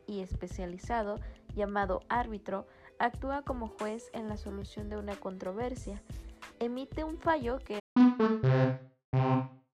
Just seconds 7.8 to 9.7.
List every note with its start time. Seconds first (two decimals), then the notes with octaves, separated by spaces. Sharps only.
7.96 B3
8.20 A3
8.43 C3
9.13 C3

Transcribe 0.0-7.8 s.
y especializado, llamado árbitro, actúa como juez en la solución de una controversia. Emite un fallo que